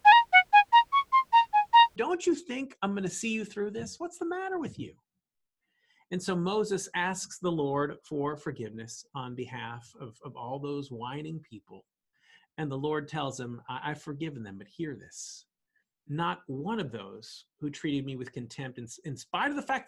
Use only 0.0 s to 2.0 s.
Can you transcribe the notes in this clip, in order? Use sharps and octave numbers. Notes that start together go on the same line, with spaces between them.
G#5
A#5
F#5
G#5
A#5
C#6
C6
A#5
G#5
A#5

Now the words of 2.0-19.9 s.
Don't you think i'm going to see you through this? What's the matter with you? And so moses asks the lord for forgiveness on behalf of, of all those whining people. And the lord tells him i've forgiven them but hear this. Not one of those who treated me with contempt in, in spite of the fact